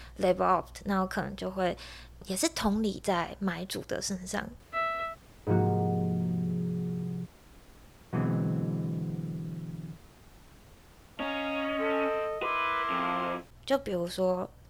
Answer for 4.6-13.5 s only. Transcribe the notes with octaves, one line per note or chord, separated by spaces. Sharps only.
E5
G#2 C3 F3 A#3 F#4
B2 D3 E3 F#3 G#3 C4
C#4 C#5 D#5 F5 A#5
C4 A4
E4 A#4 B4 C6 D6
F2